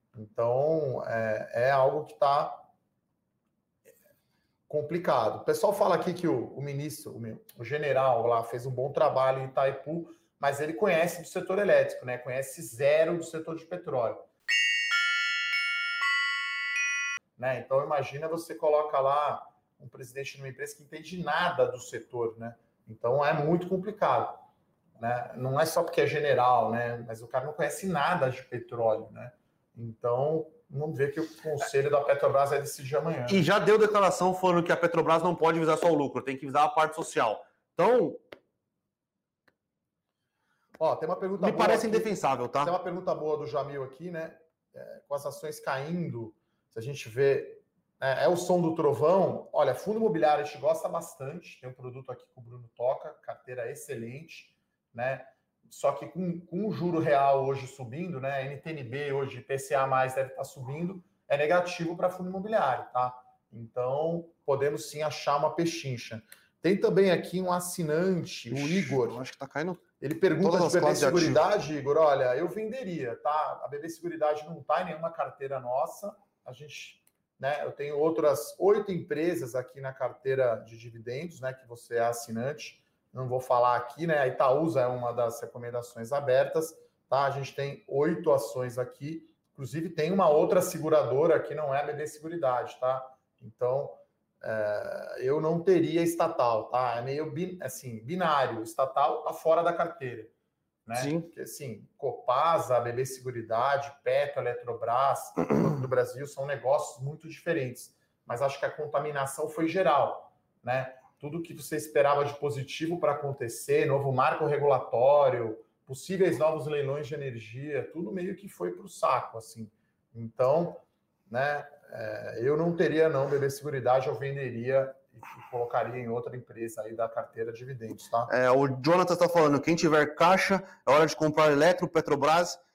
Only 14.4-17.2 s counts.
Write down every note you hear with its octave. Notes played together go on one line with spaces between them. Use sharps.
A#6 B6 C#7 E7 F7
F6 A6 C#7 F#7
C#7
C#6 B6 F#7
D#7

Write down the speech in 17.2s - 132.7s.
né? Então, imagina você coloca lá um presidente de uma empresa que entende nada do setor, né? Então, é muito complicado. Né? Não é só porque é general, né? Mas o cara não conhece nada de petróleo, né? Então, vamos ver que o conselho da Petrobras vai decidir amanhã. E já deu declaração falando que a Petrobras não pode visar só o lucro, tem que visar a parte social. Então. Ó, tem uma pergunta Me parece aqui, indefensável, tá? Tem uma pergunta boa do Jamil aqui, né? É, com as ações caindo, se a gente vê. É, é, o som do trovão. Olha, fundo imobiliário a gente gosta bastante. Tem um produto aqui que o Bruno toca, carteira excelente, né? Só que com, com o juro real hoje subindo, né? NTNB hoje, PCA mais deve estar subindo, é negativo para fundo imobiliário, tá? Então, podemos sim achar uma pechincha. Tem também aqui um assinante, o Igor. Acho que está caindo. Ele pergunta de BB Seguridade, Igor. Olha, eu venderia, tá? A BB Seguridade não está em nenhuma carteira nossa. A gente, né? Eu tenho outras oito empresas aqui na carteira de dividendos, né? Que você é assinante não vou falar aqui, né? A Itaúsa é uma das recomendações abertas, tá? A gente tem oito ações aqui, inclusive tem uma outra seguradora que não é a BB Seguridade, tá? Então, é, eu não teria estatal, tá? É meio assim, binário, estatal está fora da carteira. Né? Sim. Porque, assim, Copasa, BB Seguridade, Petro, Eletrobras, do Brasil são negócios muito diferentes. Mas acho que a contaminação foi geral, né? tudo que você esperava de positivo para acontecer, novo marco regulatório, possíveis novos leilões de energia, tudo meio que foi para o saco, assim. Então, né, é, eu não teria não BB Seguridade, eu venderia e, colocaria em outra empresa aí da carteira de dividendos, tá? É, o Jonathan está falando, quem tiver caixa, é hora de comprar Eletro, Petrobras,